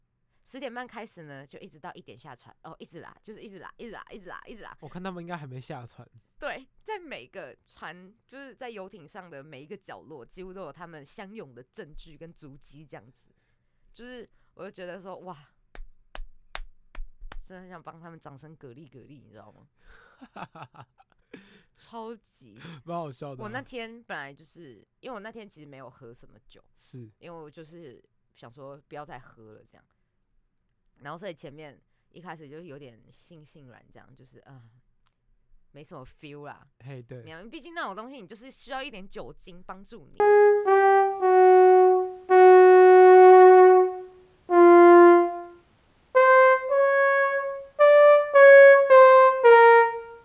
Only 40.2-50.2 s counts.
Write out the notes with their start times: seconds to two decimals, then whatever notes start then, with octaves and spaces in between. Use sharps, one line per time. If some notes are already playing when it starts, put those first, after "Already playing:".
Already playing: G#4
40.66 G4
41.22 F#4
42.31 F#4
44.51 F4
46.16 C5
46.71 C#5
47.80 D5
48.35 C#5
48.90 C5
49.44 A#4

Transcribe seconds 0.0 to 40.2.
十点半开始呢，就一直到一点下船，哦，一直拉，就是一直拉，一直拉，一直拉，一直拉。我看他们应该还没下船。对，在每个船，就是在游艇上的每一个角落，几乎都有他们相拥的证据跟足迹，这样子。就是我就觉得说，哇，真的很想帮他们掌声鼓励鼓励，你知道吗？超级。蛮好笑的啊。我那天本来就是因为我那天其实没有喝什么酒，是因为我就是想说不要再喝了这样，然后所以前面一开始就有点悻悻然，这样就是啊、没什么 feel 啦。嘿，你对们毕竟那种东西，你就是需要一点酒精帮助你。